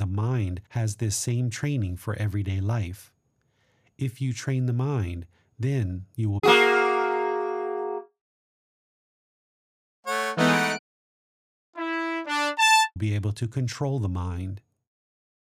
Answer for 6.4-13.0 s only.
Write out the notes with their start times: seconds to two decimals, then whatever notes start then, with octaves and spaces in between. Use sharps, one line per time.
6.43 A#3 F#4 G#4
10.07 A3 C#5 F#5
10.37 E3 G#3 A3 B3 D#4 F#5
10.53 F#6 D7
11.77 E4
12.27 D4
12.59 A5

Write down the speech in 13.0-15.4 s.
be able to control the mind.